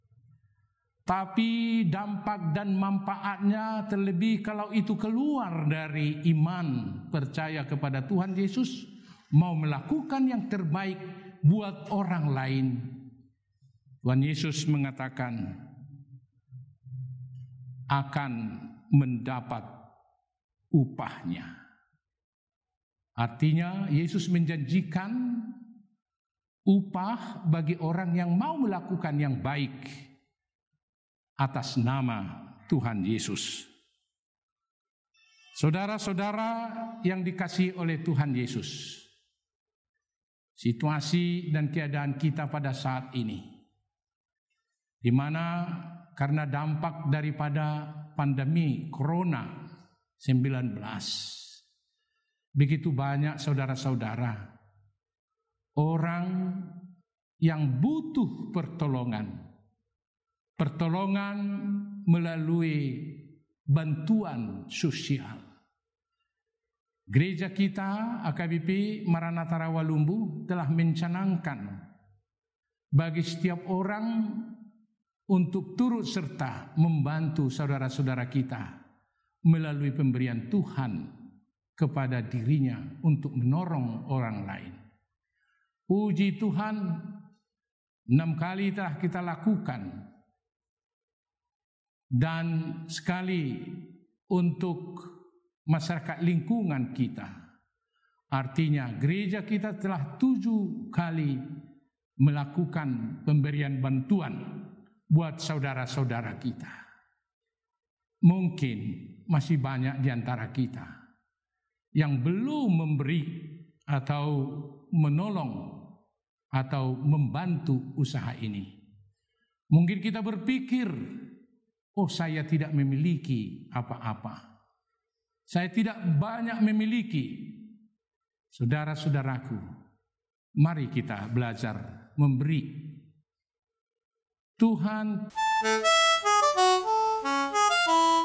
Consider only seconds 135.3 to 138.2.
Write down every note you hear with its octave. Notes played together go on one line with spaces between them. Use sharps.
A5
A3
E5
G#4
D5
F#4
A4
C#4
G#4
F5
E4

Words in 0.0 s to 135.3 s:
Tapi dampak dan manfaatnya terlebih kalau itu keluar dari iman percaya kepada Tuhan Yesus mau melakukan yang terbaik buat orang lain. Tuhan Yesus mengatakan akan mendapat upahnya. Artinya Yesus menjanjikan upah bagi orang yang mau melakukan yang baik atas nama Tuhan Yesus. Saudara-saudara yang dikasihi oleh Tuhan Yesus, situasi dan keadaan kita pada saat ini, di mana karena dampak daripada pandemi Corona 19. Begitu banyak saudara-saudara orang yang butuh pertolongan. Pertolongan melalui bantuan sosial. Gereja kita AKBP Maranatha Rawalumbu telah mencanangkan bagi setiap orang untuk turut serta membantu saudara-saudara kita melalui pemberian Tuhan kepada dirinya untuk menorong orang lain. Puji Tuhan, enam kali telah kita lakukan dan sekali untuk masyarakat lingkungan kita. Artinya gereja kita telah tujuh kali melakukan pemberian bantuan buat saudara-saudara kita. Mungkin masih banyak di antara kita yang belum memberi atau menolong atau membantu usaha ini. Mungkin kita berpikir, oh saya tidak memiliki apa-apa. Saya tidak banyak memiliki. Saudara-saudaraku, mari kita belajar memberi Tuhan